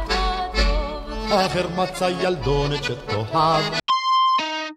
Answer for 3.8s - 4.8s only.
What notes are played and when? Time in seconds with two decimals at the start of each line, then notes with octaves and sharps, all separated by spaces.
3.90 C6
4.40 D#4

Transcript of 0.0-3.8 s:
הטוב. אחר מצא ילדונת שתאהב,